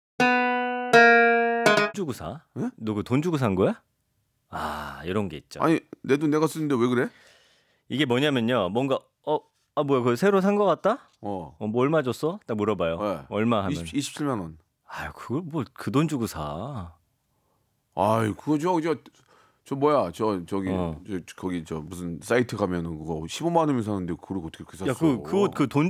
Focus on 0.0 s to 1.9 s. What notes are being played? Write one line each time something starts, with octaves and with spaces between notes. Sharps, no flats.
B3
A#3
G#3
G#3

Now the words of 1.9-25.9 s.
주고 사? 너그 돈 주고 산 거야? 아 이런 게 있죠. 아니 내돈 내가 쓰는데 왜 그래? 이게 뭐냐면요. 뭔가 어, 아 뭐야 그거 새로 산거 같다? 어. 어, 뭐 얼마 줬어? 딱 물어봐요. 네. 얼마 하면? 20, 27만 원. 아유 그걸 뭐그돈 주고 사. 아이 그거 저저저 뭐야 저 저기 어. 저, 거기 저 무슨 사이트 가면은 그거 15만 원이면 사는데 그걸 어떻게 그렇게 샀어? 야그그옷그돈